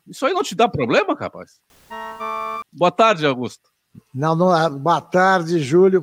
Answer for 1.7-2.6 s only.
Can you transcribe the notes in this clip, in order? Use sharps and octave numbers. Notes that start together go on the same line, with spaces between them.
A3 A#5
A3 D6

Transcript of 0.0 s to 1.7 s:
Isso aí não te dá problema, rapaz?